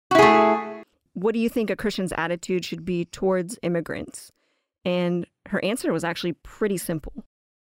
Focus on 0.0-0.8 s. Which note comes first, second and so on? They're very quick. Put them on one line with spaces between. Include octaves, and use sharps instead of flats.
F#4 E4 G#4 A3